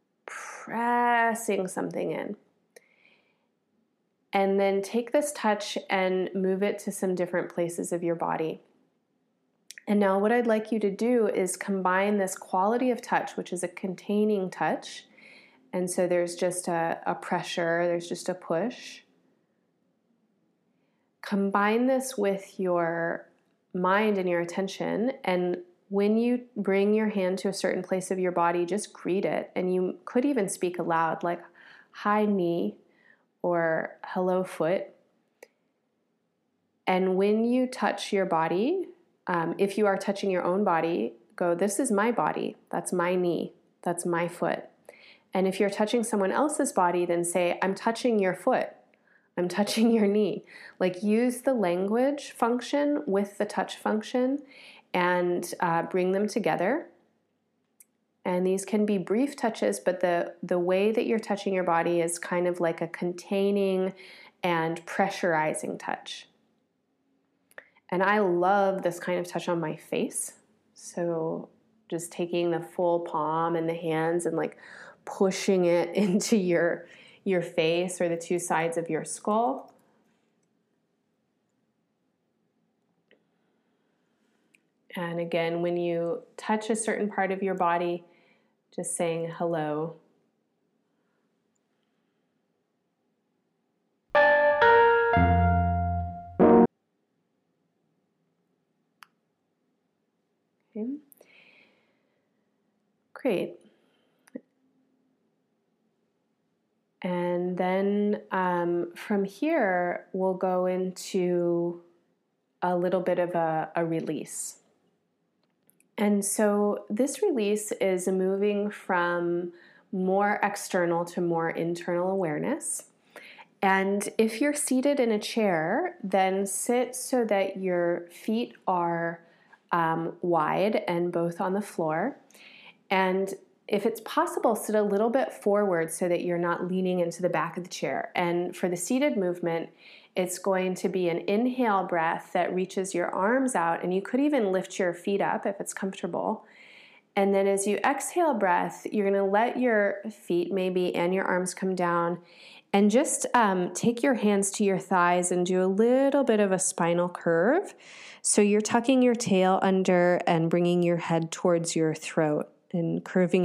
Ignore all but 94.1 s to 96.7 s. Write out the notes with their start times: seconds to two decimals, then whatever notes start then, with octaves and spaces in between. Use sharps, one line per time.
94.15 D5 G#5 A5 A6
94.62 A#4 A#5 F6 F#6 G#6
95.13 F2 F5
96.40 F#3 A#3 D#4 F4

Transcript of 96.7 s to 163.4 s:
Okay. Great. And then um, from here, we'll go into a little bit of a, a release. And so this release is moving from more external to more internal awareness. And if you're seated in a chair, then sit so that your feet are um, wide and both on the floor. And if it's possible, sit a little bit forward so that you're not leaning into the back of the chair. And for the seated movement, it's going to be an inhale breath that reaches your arms out, and you could even lift your feet up if it's comfortable. And then as you exhale breath, you're going to let your feet maybe and your arms come down and just um, take your hands to your thighs and do a little bit of a spinal curve. So you're tucking your tail under and bringing your head towards your throat and curving